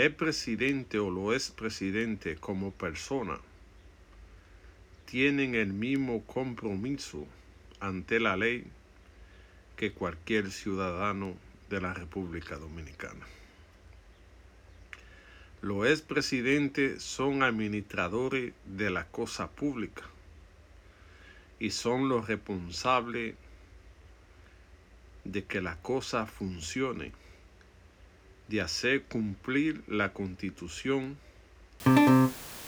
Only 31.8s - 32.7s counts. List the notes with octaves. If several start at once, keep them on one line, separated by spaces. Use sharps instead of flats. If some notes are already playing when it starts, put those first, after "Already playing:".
C3
D4
C3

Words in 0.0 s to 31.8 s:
expresidente o lo expresidente como persona tienen el mismo compromiso ante la ley que cualquier ciudadano de la República Dominicana. Los expresidentes son administradores de la cosa pública y son los responsables de que la cosa funcione, de hacer cumplir la constitución